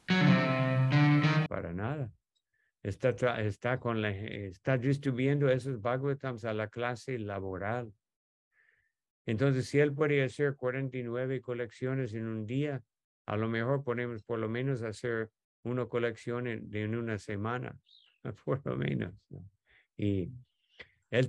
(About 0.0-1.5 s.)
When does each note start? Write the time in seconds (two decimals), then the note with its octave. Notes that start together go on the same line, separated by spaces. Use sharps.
0.10 F#3
0.21 D3
0.27 C3
0.92 D3
1.24 D#3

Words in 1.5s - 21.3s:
para nada. Está, está, con la, está distribuyendo esos Bhagavatams a la clase laboral. Entonces, si él puede hacer 49 colecciones en un día, a lo mejor podemos por lo menos hacer una colección en, una semana, por lo menos. Y él